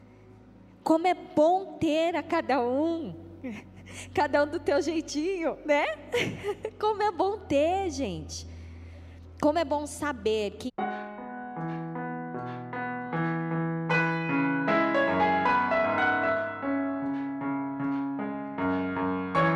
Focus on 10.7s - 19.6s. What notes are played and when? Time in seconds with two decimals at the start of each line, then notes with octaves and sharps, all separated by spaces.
10.78 G#3 F#4 F#5
11.18 B3
11.56 E3
11.95 B3
12.34 B2
12.73 B3
13.13 E3
13.51 E3
13.89 E3 B4 B5
14.29 C#3
14.68 G#3 E4 E5
14.94 C#5
15.07 F#2
15.20 G#4 G#5
15.45 B3 B4 B5
15.71 E5 E6
15.84 G#2
15.98 F#5 F#6
16.23 G#2 E5 E6
16.62 C#4
17.02 C#3
17.41 C#3
17.80 C#3
18.19 G#3
18.58 F#2
18.96 F#2
19.35 E3 C#5 C#6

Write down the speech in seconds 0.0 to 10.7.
como é bom ter a cada um, cada um do teu jeitinho, né? Como é bom ter, gente. Como é bom saber que